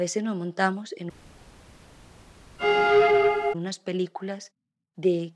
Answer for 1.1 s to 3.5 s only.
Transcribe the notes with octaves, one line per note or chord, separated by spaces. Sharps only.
G#4 F5